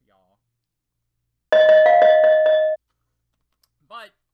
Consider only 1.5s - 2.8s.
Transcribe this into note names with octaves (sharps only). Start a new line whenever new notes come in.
D#5
D#5
F5
D#5
D#5
D#5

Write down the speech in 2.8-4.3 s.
But